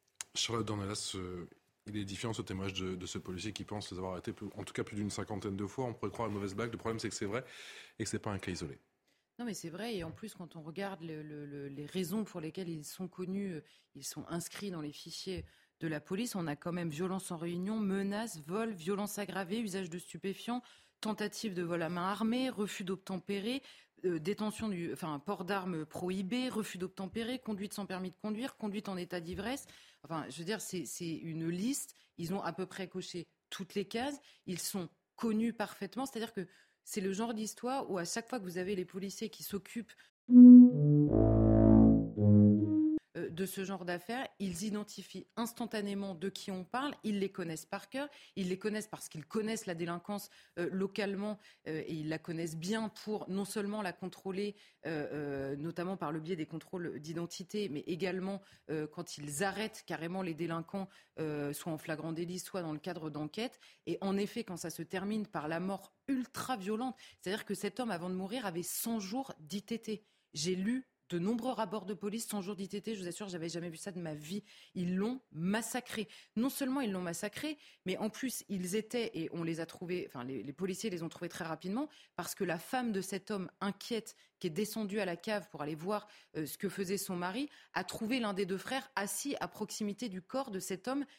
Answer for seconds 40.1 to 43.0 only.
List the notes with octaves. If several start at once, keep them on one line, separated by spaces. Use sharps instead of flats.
B3
D3
A1
G#2
D#4